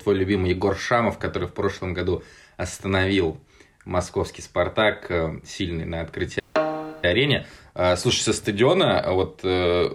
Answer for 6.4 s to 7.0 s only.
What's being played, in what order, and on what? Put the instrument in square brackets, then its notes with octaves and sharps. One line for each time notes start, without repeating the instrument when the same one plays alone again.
[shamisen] D#3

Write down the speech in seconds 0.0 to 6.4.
твой любимый Егор Шамов, который в прошлом году остановил московский «Спартак» э, сильный на открытии